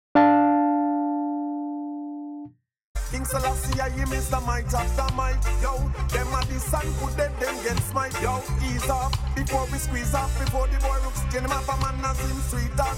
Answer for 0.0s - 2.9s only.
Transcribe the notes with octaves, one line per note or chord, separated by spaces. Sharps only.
D4 F5 A5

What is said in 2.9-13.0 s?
King Selassie, I him is the might of the might. Yo, them are the sun put them, them get smite. Yo, ease off before we squeeze off. Before the boy looks skin him up a man as him sweet talk.